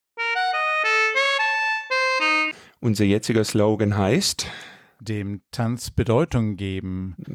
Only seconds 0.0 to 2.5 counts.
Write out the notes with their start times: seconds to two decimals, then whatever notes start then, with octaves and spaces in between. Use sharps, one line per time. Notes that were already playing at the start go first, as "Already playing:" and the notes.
0.18 A#4
0.35 F#5
0.54 D#5
0.84 A4
1.16 C#5
1.39 A5
1.91 C5
2.21 D#4